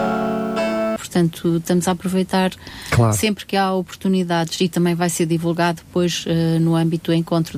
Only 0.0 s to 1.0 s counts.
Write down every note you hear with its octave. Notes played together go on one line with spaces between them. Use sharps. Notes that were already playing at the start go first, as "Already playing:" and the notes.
Already playing: C#3 F#3 A3 C#4
A3 E4 A4